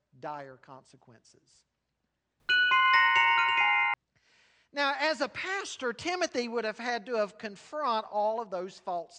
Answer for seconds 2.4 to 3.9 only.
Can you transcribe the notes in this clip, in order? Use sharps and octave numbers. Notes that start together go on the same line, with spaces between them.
F#6 D#7 F#7
C6 C7 D#7
A#5 A#6 C#7
A#5 C#7 F7
F6 D#7
F7
C7 D#7
G#5